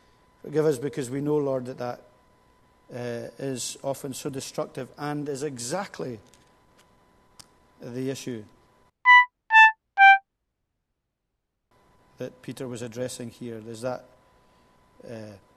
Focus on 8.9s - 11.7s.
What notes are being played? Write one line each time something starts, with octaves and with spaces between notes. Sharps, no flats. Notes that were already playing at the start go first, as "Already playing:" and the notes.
B5
A5
G5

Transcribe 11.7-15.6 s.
that Peter was addressing here. There's that uh,